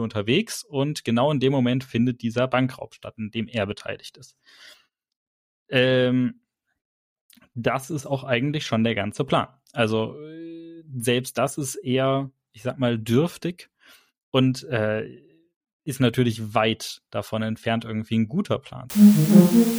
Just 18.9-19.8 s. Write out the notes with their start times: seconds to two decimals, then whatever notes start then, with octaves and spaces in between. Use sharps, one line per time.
18.95 G#3
19.14 D#3
19.27 G#3
19.33 F3
19.52 A#3